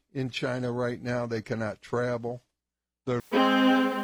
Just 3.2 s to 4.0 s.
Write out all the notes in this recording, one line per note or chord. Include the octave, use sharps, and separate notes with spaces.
G#3 C4